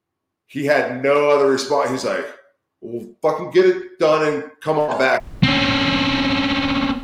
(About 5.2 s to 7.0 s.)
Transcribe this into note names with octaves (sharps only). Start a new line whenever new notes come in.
C4 C#4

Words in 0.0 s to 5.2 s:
he had no other response. He's like, well, fucking get it done and come on back.